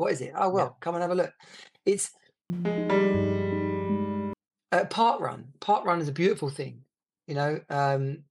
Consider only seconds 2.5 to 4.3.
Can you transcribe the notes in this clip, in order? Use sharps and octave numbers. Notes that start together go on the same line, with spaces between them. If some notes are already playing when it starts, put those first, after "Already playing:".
Already playing: F3
G#3
D#4
G3
G2
D#4
G#3